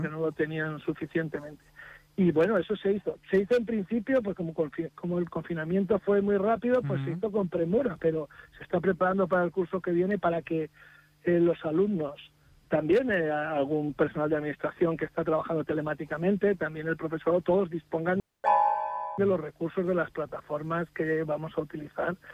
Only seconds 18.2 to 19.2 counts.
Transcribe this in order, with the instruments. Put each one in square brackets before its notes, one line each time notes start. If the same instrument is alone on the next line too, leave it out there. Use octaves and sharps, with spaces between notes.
[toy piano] C#5 D#5 G#5 A5 B5